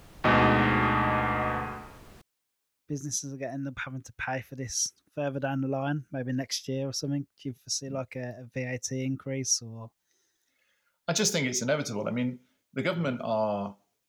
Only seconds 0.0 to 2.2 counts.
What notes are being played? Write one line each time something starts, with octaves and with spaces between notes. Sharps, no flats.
D2 G#2 B2 D#5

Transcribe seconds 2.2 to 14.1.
businesses are going to end up having to pay for this further down the line, maybe next year or something? Do you foresee like a, a VAT increase or? I just think it's inevitable. I mean, the government are